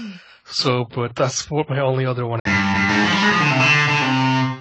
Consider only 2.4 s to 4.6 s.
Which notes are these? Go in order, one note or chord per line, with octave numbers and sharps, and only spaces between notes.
G2
G2
G#2
F3
G3
G#3
F3
D3
C3
D3
D3
C3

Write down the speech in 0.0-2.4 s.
So, but that's what my only other one.